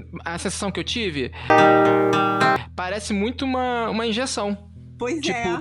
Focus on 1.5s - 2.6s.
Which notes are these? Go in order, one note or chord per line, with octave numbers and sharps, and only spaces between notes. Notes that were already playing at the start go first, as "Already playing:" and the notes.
Already playing: A#2 D#4 G4
G3
A#2
G3
C3 C4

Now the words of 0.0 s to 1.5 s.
A sensação que eu tive?